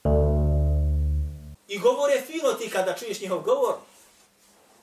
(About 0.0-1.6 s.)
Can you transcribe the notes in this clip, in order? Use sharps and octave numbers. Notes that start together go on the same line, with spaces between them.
D2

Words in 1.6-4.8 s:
i govore fino ti kada čuješ njihov govor.